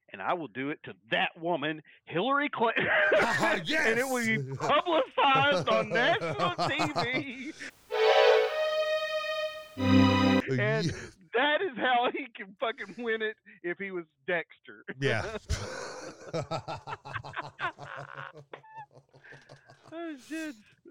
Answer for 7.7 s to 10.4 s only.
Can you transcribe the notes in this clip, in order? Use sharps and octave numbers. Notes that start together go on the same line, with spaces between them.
A4 B4 C#5 D#5 F#5 G5
D#5
G2 C4 B5 D#6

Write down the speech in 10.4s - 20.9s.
And Yeah. that is how he can fucking win it if he was Dexter. Yeah. oh, shit.